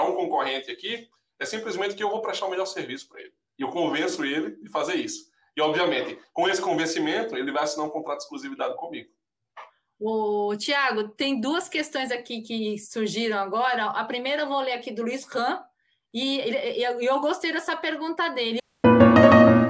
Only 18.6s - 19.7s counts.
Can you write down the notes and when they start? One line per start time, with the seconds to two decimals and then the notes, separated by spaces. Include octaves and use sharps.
18.84 A#2 B4
19.00 A#2 C#5
19.16 A#2 D#5
19.23 C#5
19.31 A#2 D#5
19.47 A#2